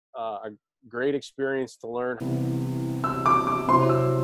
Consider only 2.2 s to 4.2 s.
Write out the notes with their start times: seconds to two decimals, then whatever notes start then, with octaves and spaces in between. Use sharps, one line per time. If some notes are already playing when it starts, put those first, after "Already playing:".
Already playing: C2 C3 E3 B3 E4
3.04 E6
3.26 D6
3.47 D6
3.67 C3 F#3 C4 E4 C6
3.89 E6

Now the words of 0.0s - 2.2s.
uh, a great experience to learn